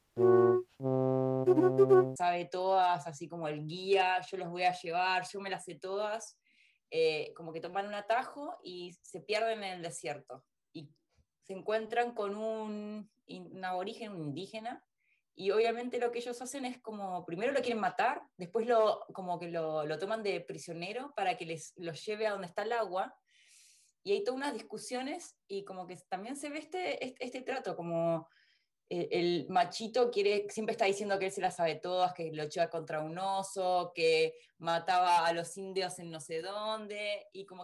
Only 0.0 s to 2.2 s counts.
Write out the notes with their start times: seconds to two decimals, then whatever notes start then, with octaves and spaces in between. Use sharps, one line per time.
0.17 A#2 F#4
0.82 C3
1.45 C3 F#4
1.56 D#4
1.61 F#4
1.78 G4
1.89 G4
1.94 F#4